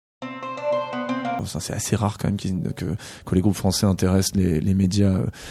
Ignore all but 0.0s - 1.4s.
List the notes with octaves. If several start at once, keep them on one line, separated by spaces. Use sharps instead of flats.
C4
C5
D4
C5
B3
C4
A#3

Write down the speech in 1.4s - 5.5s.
c'est assez rare quand même que, que les groupes français intéressent les, les médias euh,